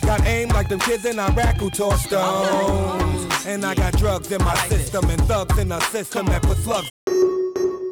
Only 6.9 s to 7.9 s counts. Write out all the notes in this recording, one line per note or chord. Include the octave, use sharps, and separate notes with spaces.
F#4
F#4